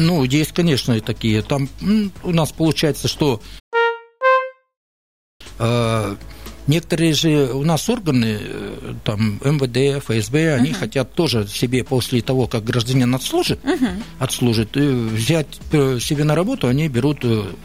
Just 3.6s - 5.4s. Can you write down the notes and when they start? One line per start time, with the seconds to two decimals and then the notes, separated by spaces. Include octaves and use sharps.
3.74 A#4
4.23 C5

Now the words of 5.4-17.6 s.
э, Некоторые же у нас органы, э, там МВД, ФСБ, они uh-huh. хотят тоже себе после того, как гражданин отслужит, uh-huh. отслужит, взять э, себе на работу, они берут э,